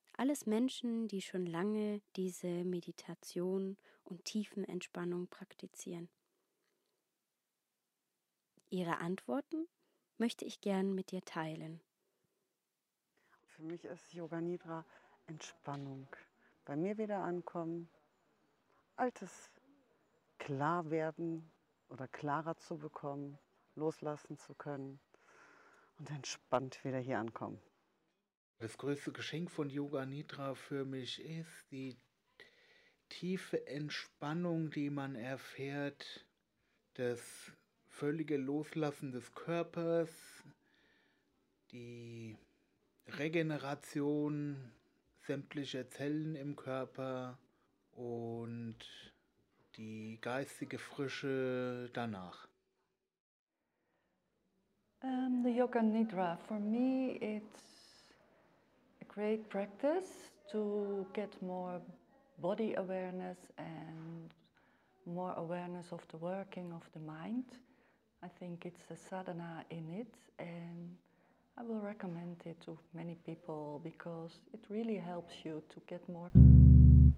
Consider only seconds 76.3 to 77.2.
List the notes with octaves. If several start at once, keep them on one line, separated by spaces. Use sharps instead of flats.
D2 B2 F#3